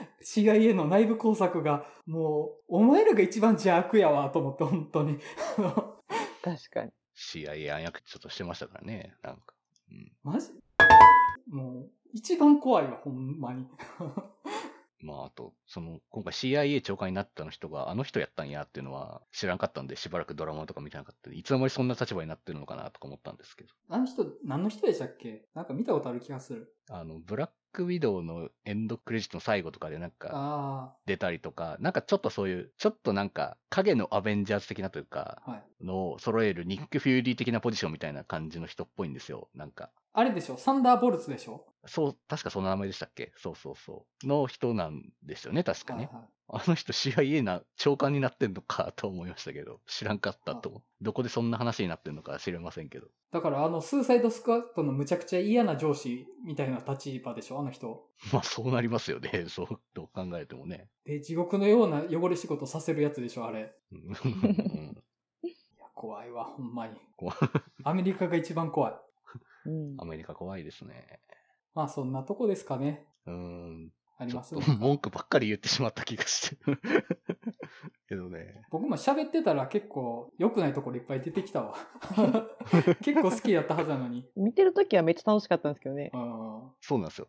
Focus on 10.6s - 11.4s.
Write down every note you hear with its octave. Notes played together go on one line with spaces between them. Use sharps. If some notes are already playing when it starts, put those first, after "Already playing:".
G#6
A5
B5